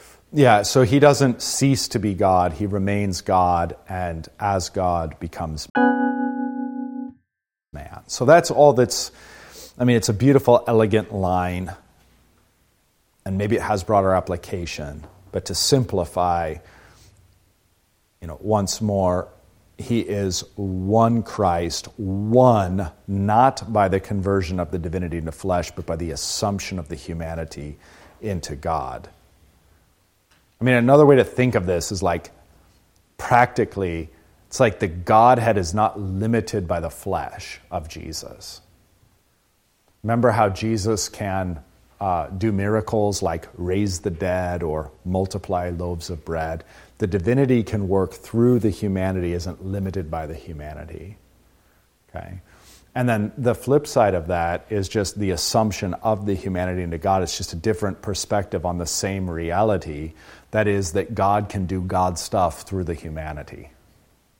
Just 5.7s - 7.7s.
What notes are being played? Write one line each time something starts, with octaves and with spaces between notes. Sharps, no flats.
B3 C#4 G#5 F#6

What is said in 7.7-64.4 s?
man. So that's all that's, I mean, it's a beautiful, elegant line, and maybe it has broader application, but to simplify, you know, once more, he is one Christ, one not by the conversion of the divinity into flesh, but by the assumption of the humanity into God. I mean, another way to think of this is like practically, it's like the Godhead is not limited by the flesh of Jesus. Remember how Jesus can uh, do miracles like raise the dead or multiply loaves of bread? the divinity can work through the humanity isn't limited by the humanity. Okay? And then the flip side of that is just the assumption of the humanity into God. It's just a different perspective on the same reality. That is, that God can do God stuff through the humanity.